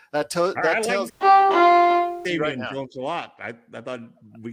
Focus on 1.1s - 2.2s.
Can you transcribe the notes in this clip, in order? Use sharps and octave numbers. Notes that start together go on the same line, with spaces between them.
G4
F4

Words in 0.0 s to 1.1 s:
that to- that I tells